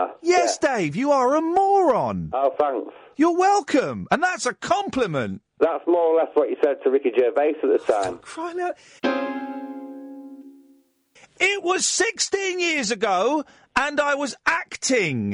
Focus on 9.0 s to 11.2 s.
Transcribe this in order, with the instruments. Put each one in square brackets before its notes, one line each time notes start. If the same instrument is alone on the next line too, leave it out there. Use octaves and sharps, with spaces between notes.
[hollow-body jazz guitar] C4 C#4 F4 G#4 C5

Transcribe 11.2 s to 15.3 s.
It was 16 years ago, and I was acting.